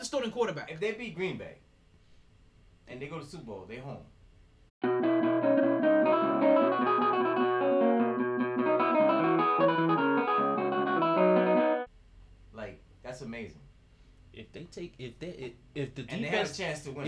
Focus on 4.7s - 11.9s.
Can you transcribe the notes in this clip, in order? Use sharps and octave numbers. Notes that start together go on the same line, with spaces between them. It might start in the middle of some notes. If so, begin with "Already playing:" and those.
B2 F#4
B2 E4
B2 E4
C#4 D#4
D#4
B2 E4
C#2 D#4
B2 D#4
E4
C#2
C#4 D#4
E4
B2
F#4
B2
G#4
B2 G#4
F#4
B2 E4
B2 F#4
C#4
A#3
B2
B2
B2
B2
D#4
B3 E4
D#4
C#2
E4
E3 F#4
B3 G#4
E3 C#5
B4
E3
G#4
C#3 A#4
B3
G#4
C#2
C#2 F#4
F#4
C#2
F#4
E3
E4
F#3 D#4
B3
D#4
B3